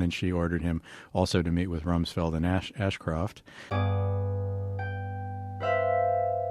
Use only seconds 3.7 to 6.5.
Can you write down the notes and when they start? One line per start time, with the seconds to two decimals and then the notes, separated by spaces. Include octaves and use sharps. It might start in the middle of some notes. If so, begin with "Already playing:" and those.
3.71 G2 B3 G#4 D6
4.79 G5
5.60 B4 C5 E5 F5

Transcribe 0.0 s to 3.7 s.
and she ordered him also to meet with Rumsfeld and Ash, Ashcroft,